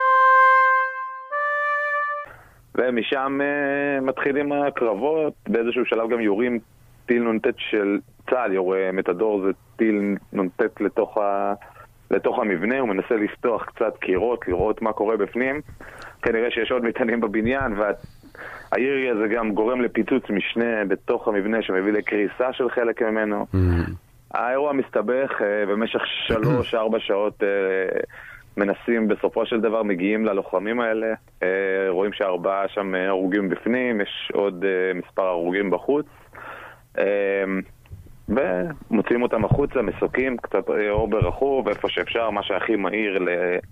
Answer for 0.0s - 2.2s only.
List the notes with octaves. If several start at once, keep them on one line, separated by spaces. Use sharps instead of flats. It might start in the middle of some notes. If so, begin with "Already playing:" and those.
Already playing: C5
D5